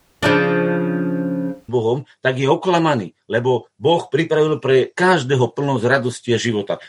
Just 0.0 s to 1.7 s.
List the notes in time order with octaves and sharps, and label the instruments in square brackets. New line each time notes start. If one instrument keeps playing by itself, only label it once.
[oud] C#3 F3 D4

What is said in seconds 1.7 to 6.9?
Bohom, tak je oklamaný, lebo Boh pripravil pre každého plnosť radosti a života.